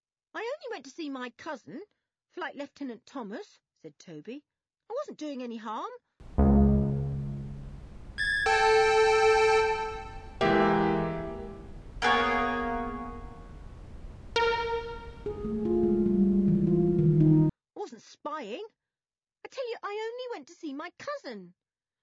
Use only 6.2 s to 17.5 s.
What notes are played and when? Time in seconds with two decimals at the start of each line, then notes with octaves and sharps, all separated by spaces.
6.38 C#2
8.18 G#6 A6
8.46 A4 G5 A5
10.41 E3 G#3 A#3 G4 E5
12.02 A#3 B3 G#4 C#5
14.36 A#4
15.26 G#4
15.45 A3
15.65 F4
15.83 G#3
16.06 G3
16.48 E3
16.67 F4
16.99 D#3
17.20 D#4